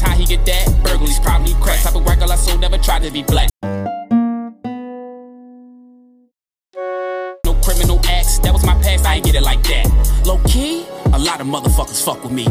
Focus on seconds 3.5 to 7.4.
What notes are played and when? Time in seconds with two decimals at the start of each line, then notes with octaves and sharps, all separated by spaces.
3.63 G2
3.86 F5
4.11 A#3
4.64 B3
6.76 F#4 C#5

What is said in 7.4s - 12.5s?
No criminal acts. That was my past, I ain't get it like that. Low key, a lot of motherfuckers fuck with me.